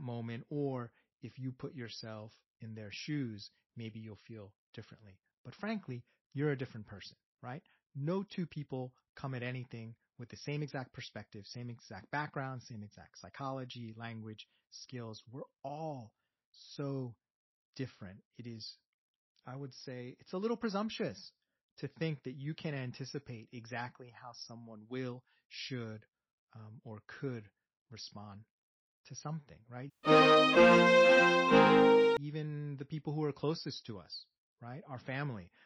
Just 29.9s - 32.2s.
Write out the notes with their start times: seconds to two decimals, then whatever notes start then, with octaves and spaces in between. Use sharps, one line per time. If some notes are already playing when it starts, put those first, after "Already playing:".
30.07 D#3 C4 D#5
30.55 F3 A#3 C5
31.03 F3 C4
31.50 D#3 G#3 C4 A#4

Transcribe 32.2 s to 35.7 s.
Even the people who are closest to us, right? Our family,